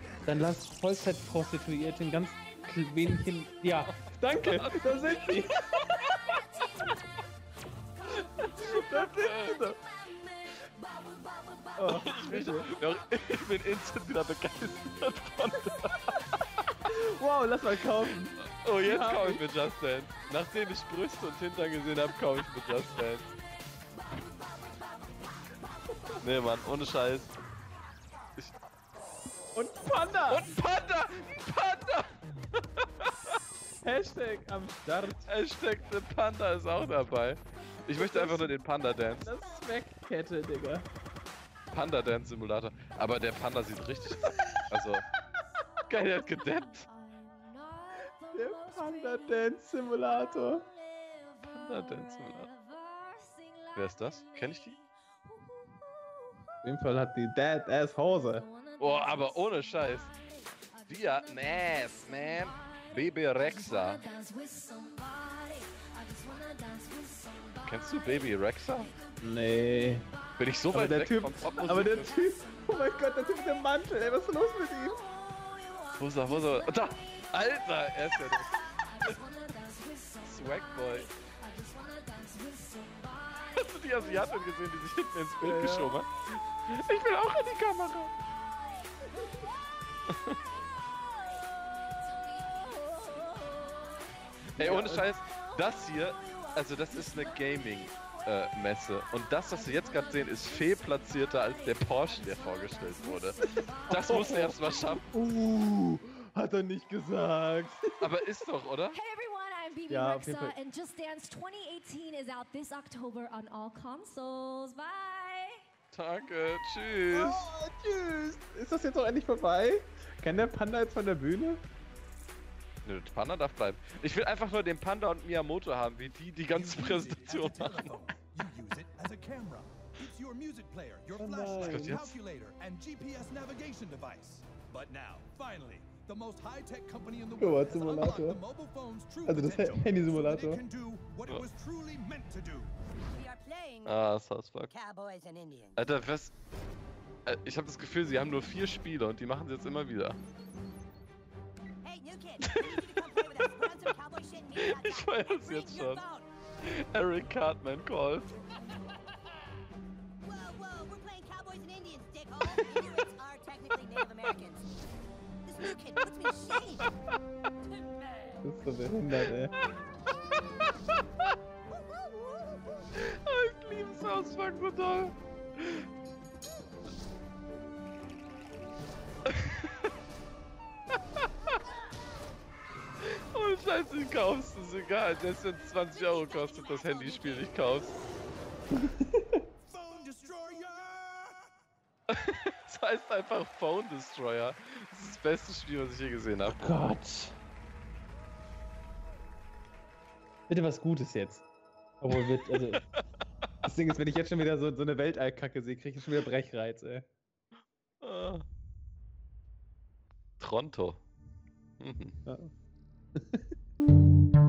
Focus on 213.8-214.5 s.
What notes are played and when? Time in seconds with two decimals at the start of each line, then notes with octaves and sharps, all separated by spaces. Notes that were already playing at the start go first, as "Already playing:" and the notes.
Already playing: D4
213.88 F#2 D3
214.34 D3